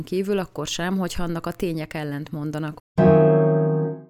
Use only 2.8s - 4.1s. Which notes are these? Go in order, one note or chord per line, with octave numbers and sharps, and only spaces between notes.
D#3 F3 F#3 C4 C#4 E5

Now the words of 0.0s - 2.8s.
kívül, akkor sem, hogyha annak a tények ellent mondanak.